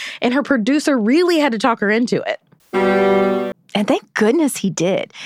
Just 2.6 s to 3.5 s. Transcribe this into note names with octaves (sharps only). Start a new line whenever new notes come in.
B2 G3